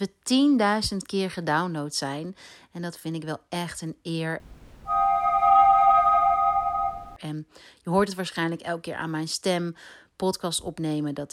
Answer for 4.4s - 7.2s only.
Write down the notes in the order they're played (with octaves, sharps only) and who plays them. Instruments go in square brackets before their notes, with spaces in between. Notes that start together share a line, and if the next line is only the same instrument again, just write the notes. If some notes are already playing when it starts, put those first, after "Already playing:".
[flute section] F5 G5 D#6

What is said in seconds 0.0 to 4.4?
we 10.000 keer gedownload zijn. En dat vind ik wel echt een eer.